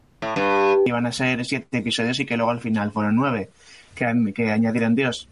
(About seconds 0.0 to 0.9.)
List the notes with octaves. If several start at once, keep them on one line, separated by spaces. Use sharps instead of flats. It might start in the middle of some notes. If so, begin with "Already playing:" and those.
A2
G2